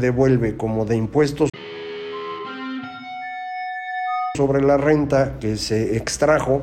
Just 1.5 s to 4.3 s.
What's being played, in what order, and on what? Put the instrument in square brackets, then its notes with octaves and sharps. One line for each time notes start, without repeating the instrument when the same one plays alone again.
[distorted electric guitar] G#4 B4
[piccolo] C6
[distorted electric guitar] C4 [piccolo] F6
[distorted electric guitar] F#5
[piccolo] A6
D#6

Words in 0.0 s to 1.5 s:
devuelve como de impuestos